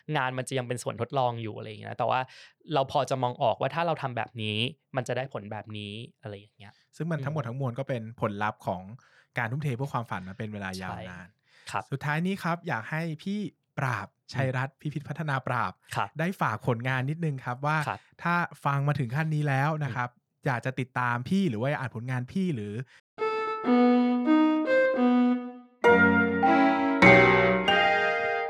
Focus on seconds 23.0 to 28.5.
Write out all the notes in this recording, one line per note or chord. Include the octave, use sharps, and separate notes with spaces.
A4
B3
D#4
C5
B3
F#2 A3 A#4 F5
C#4 E4 G5
B1 F#3 G4 C7 C#7
G#4 D#5 F5 G5 F7